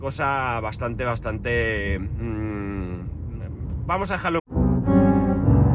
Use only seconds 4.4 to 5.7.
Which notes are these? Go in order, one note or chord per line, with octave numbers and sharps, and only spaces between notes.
B1 E2 C3
G#1 F2 F#3 G3 C4 C#4
C#2 F#2 A#2 D3 E3